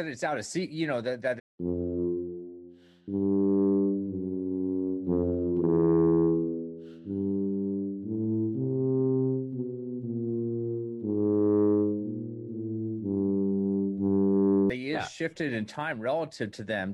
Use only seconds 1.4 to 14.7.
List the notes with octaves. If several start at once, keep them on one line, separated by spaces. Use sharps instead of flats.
F2
G2
F#2
F2
E2
G2
A2
C3
B2
A#2
G#2
A#2
A2
G2
G2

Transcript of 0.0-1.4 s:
that it's out of seat, you know, that, that